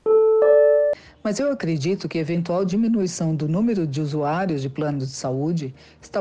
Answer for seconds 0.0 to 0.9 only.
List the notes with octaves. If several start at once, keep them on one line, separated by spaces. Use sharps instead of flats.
A4
D5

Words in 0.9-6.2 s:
Mas eu acredito que eventual diminuição do número de usuários de planos de saúde está